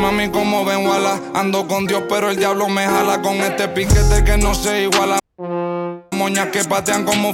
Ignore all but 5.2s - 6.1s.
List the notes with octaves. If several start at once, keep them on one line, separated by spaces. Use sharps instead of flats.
F3